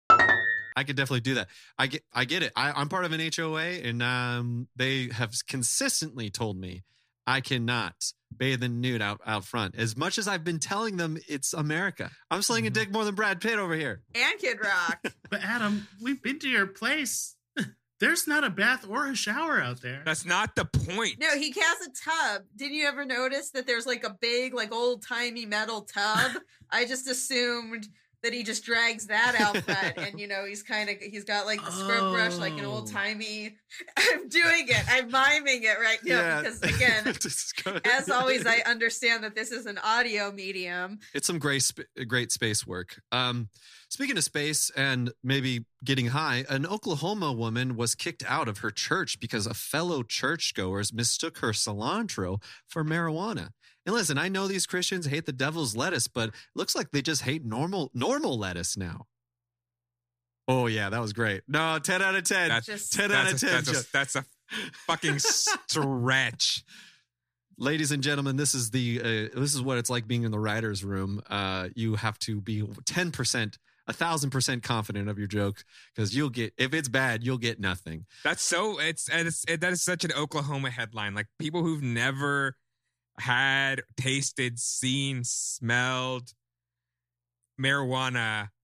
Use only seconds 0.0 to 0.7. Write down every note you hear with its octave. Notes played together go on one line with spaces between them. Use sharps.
E6
A#6
A6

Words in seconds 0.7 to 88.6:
I could definitely do that. I get I get it. I, I'm part of an HOA and um they have consistently told me I cannot bathe in nude out, out front. As much as I've been telling them it's America. I'm slinging Mhm. dick more than Brad Pitt over here. And Kid Rock. But Adam, we've been to your place. There's not a bath or a shower out there. That's not the point. No, he has a tub. Didn't you ever notice that there's like a big, like old timey metal tub? I just assumed that he just drags that out front and you know he's kind of he's got like the scrub brush like an Oh. old timey i'm doing it i'm miming it right now because again as always i understand that this is an audio medium it's some great sp- great space work. Um, speaking of space and maybe getting high, an Oklahoma woman was kicked out of her church because a fellow churchgoers mistook her cilantro for marijuana. And listen, I know these Christians hate the devil's lettuce, but it looks like they just hate normal normal lettuce now. Oh yeah, that was great. No, ten out of ten. That's, ten out of that's, a, ten. that's, a, that's a fucking stretch. Ladies and gentlemen this is the uh, this is what it's like being in the writers room uh you have to be 10% a thousand percent confident of your joke because you'll get if it's bad you'll get nothing That's so it's, it's it, that is such an Oklahoma headline. Like people who've never had tasted, seen, smelled marijuana